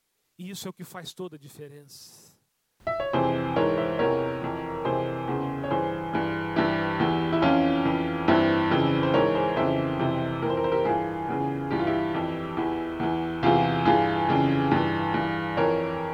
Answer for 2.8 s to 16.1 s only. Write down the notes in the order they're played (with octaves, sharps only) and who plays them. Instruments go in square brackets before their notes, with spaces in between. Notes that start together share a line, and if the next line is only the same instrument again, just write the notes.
[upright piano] E5
C#5
F2 C3 E3 G#4 C5
G#2 E3 A#4 C#5
C5 E5
E2 C3 E3 A#4 C#5
F2 E3
F2 C3 E3 G#4 C5
E2 C#3 E3
C#5
G2 E3 G#4 C5
G2 E3
G2 E3 E4 G4
E2 E3
E4
F2 E3 C#4 F4
F2 E3
G2 E3 C4 E4
F2 C#3 E3
C5
G#2 E3 A#4 C#5
G#4 C5
F2 C#3 E3 C5 E5
F2 C3 E3
E3 A#4
F2 C5
A#4
C5
G4 A#4
G2 E3 F4 G#4
E2 C#3 E3
G2 E3 G4
F4
E4 G4
F2 E3
E2 E3
E2 E3
E2 C3 E3 F4 G#4
G2 E3 F4 G#4
F2 C#3 E3
G2 E3
G2 E3
F2 E3 A#4 C#5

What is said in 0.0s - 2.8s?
E isso é o que faz toda a diferença.